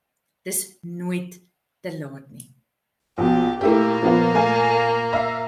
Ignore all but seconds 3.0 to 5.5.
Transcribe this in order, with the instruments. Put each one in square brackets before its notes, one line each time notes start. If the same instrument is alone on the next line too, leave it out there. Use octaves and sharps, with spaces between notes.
[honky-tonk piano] A#1 B2 [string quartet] G4
[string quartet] A#2 A#3 [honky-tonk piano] A3 E4 G4
[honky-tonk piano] F3 B3 F4
A3 F5 G#5
E5 F5 A#5